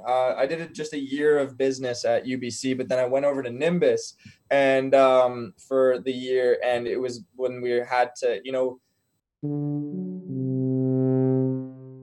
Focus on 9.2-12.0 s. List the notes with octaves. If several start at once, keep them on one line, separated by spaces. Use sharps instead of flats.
D3
F#3
C3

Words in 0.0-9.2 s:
Uh, I did it just a year of business at UBC, but then I went over to Nimbus and um, for the year, and it was when we had to, you know,